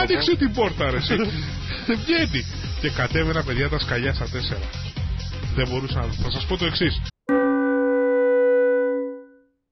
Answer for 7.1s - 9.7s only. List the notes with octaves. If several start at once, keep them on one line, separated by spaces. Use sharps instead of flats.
C#4 B4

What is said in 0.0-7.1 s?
άνοιξε την πόρτα ρε εσύ Βγαίνει Και κατέβαινα παιδιά τα σκαλιά στα τέσσερα Δεν μπορούσα να Θα σας πω το εξής.